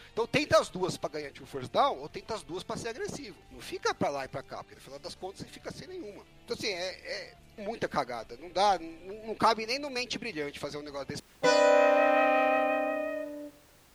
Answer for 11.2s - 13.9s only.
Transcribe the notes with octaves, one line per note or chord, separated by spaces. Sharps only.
C4 D4 B4 D#5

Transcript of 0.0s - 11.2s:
Então tenta as duas para ganhar o first down, ou tenta as duas para ser agressivo. Não fica pra lá e pra cá, porque no final das contas você fica sem nenhuma. Então, assim, é, é muita cagada. Não dá, não, não, cabe nem no mente brilhante fazer um negócio desse.